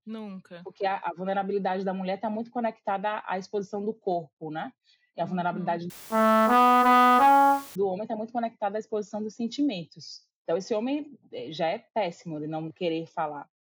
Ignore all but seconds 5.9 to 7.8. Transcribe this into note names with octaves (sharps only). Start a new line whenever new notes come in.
A3
B3
B3
C#4